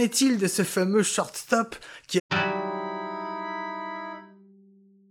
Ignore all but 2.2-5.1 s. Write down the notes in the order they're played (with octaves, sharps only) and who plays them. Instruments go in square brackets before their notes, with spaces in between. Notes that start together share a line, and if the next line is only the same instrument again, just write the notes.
[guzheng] F#3 G3 [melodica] D#4 E4 B5